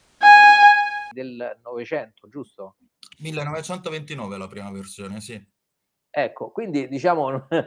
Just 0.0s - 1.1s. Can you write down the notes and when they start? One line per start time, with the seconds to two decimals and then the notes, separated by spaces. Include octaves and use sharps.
0.22 G#5